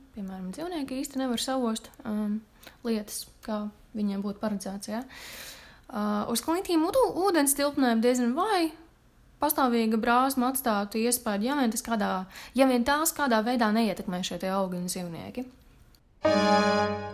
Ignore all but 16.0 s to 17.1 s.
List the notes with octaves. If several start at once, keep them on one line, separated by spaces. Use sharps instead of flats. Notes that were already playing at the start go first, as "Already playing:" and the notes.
G2 G#3 D#4 D5 G#5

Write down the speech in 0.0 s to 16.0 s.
Piemēram, dzīvnieki īsti nevar savost um, lietas, kā viņiem būtu paredzēts. Ja? Uh, uz klintīm ūdens tilpnēm diezgan vai pastāvīga brāzma atstātu iespēju, ja vien, kādā, ja vien tās kādā veidā neietekmē šie augi un dzīvnieki.